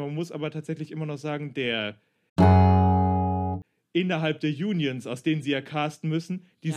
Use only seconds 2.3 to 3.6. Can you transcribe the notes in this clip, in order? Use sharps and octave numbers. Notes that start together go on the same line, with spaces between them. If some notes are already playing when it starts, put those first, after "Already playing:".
F#2 G#4 F#5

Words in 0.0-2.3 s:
Man muss aber tatsächlich immer noch sagen, der